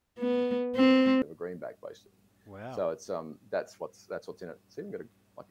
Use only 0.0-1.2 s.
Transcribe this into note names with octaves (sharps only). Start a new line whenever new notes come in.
B3
C4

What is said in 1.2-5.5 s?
of a greenback basically. Wow! So it's um that's what's that's what's in it. It's even got a, like